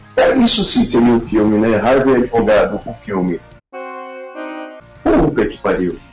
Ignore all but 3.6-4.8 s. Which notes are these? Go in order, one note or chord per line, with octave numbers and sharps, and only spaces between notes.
C4 F#4 C5
C4 D4 D#4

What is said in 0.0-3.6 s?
É, isso sim seria um filme, né? Harvey Advogado, o um filme.